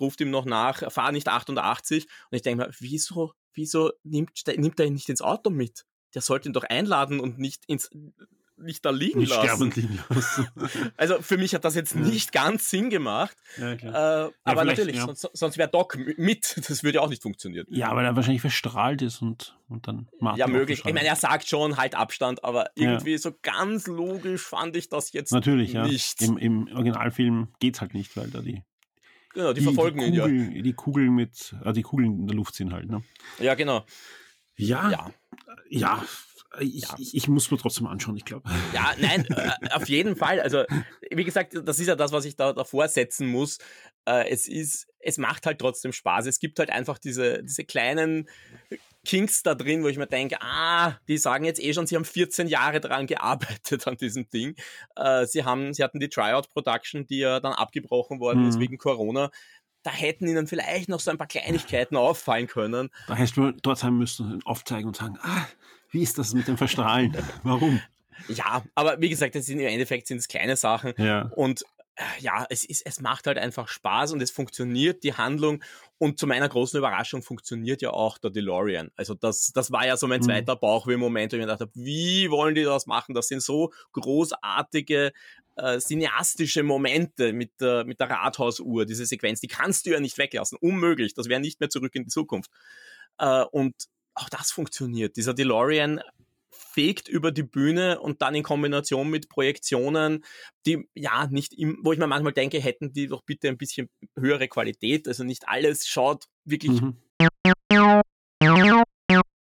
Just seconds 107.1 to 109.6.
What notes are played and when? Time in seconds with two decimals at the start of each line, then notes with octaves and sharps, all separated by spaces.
107.20 E3
107.45 F#3
107.71 G#3
108.41 D#3
108.49 E3
108.56 F#3
108.64 G#3
108.72 A#3
109.09 F#3